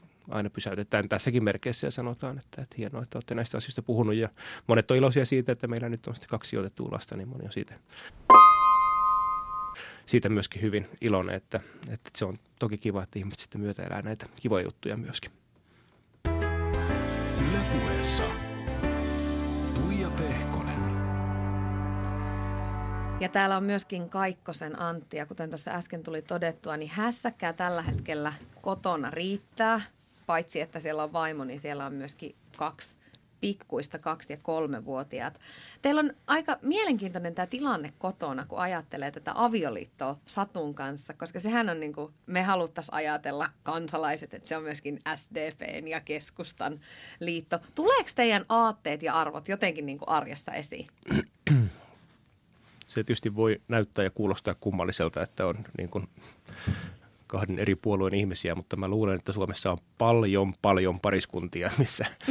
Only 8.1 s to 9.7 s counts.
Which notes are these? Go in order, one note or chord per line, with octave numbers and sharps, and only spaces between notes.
C6 D#6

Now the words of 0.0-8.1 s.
aina pysäytetään tässäkin merkeissä ja sanotaan, että, että hienoa, että olette näistä asioista puhunut ja monet on iloisia siitä, että meillä nyt on sitten kaksi otettua lasta, niin moni on siitä,